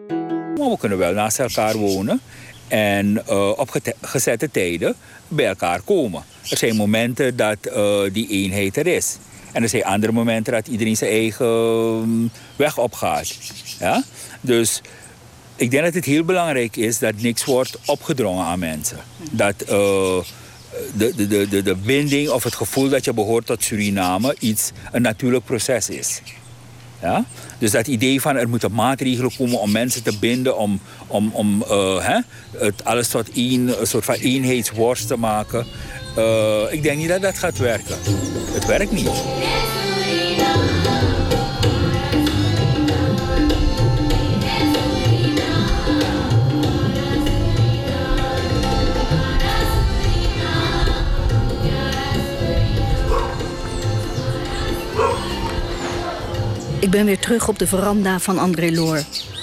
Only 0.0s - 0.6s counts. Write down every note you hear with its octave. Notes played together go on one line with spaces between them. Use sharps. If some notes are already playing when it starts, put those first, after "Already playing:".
Already playing: G#3
E3 F#4
E4